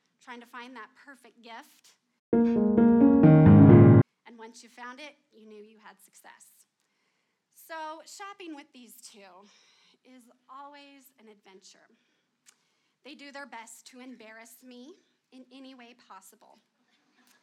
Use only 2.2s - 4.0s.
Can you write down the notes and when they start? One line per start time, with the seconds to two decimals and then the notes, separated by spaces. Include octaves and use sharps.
2.33 A#3
2.56 G#3
2.78 A#3
3.01 C#4
3.23 D#3
3.46 G#2
3.59 C#3
3.69 A#2